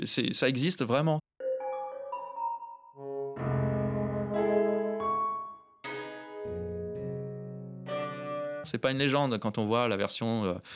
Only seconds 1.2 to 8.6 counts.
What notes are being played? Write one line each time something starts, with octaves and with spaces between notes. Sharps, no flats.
C5
G#5
D6
C#5
B5
A#5
C#3
F1 C2 G#3
E4 G#4 A4
C#6
D#4 G#4 B4
F2 A#2
C3 F#3
D3 D5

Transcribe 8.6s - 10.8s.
C'est pas une légende quand on voit la version euh,